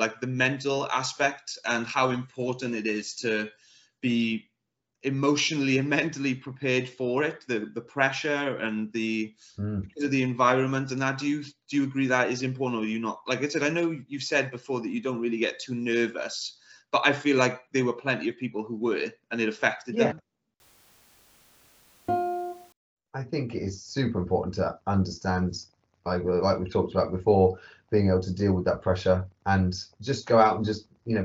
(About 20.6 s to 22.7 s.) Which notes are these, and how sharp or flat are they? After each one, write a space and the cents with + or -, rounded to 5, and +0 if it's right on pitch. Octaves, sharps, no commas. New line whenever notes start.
F4 +25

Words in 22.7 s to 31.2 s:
i think it is super important to understand like like we've talked about before being able to deal with that pressure and just go out and just you know